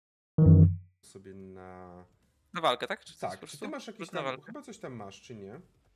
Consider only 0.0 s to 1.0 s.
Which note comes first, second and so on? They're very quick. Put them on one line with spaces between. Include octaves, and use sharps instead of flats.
D#3 E3 F#2